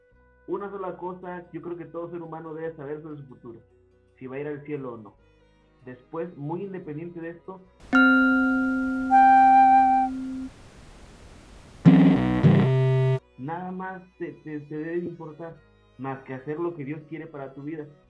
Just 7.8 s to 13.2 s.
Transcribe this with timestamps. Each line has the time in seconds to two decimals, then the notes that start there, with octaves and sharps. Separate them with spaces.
7.93 C4 F6
9.11 G5
11.86 E3 F#3 C4 C#4
12.16 B1
12.43 G#2 C#3 E3 G3
12.61 C3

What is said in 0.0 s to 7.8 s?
Una sola cosa, yo creo que todo ser humano debe saber sobre su futuro, si va a ir al cielo o no. Después, muy independiente de esto,